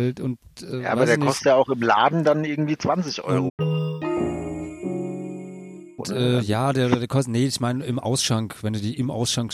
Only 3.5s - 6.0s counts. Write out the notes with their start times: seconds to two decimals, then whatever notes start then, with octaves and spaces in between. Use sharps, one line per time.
3.59 D#3 G#4 B4 F7
4.02 D#4 F4 D#5 A5 D#6
4.16 A#1 E2
4.83 C#3 F#3